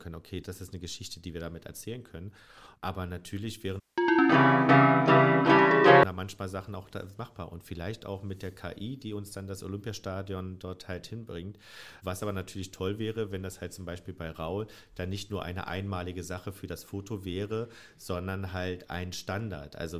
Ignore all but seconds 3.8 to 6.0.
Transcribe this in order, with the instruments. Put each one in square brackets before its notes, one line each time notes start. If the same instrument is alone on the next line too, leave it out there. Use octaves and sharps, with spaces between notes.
[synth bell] F4
E4
C#4
[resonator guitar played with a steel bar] C#3 E3 G3 [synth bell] C4
[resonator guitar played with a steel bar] C#3 E3 G3 [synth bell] C#4
[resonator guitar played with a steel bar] C#3 E3 G3
[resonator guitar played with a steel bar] C#3 E3 G3 [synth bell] E4
[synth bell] G4
G#4
[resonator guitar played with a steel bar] C#3 F3 A#3 C#4 [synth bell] G4